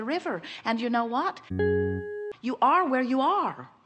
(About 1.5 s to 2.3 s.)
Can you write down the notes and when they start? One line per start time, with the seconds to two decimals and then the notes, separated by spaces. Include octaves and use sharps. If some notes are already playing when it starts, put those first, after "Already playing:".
Already playing: F#2
1.59 G#4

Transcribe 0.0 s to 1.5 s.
river. And you know what?